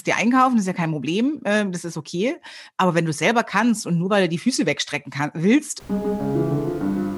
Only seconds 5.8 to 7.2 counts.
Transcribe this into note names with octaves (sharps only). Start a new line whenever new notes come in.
G#3
G#3
C#3
E3
D3
F3
G2
F3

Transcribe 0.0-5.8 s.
es dir einkaufen, das ist ja kein Problem, ähm, das ist okay. Aber wenn du selber kannst und nur weil du die Füße wegstrecken kann, willst